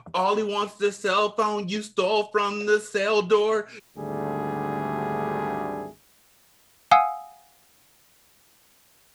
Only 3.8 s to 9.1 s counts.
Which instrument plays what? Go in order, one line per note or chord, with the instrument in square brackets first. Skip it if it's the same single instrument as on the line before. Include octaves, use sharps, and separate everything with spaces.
[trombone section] G#1 D2 D3 G3 A3 G#4
[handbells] F5 F#5 G#5 D#6 E6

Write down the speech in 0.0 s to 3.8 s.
All he wants is the cell phone you stole from the cell door.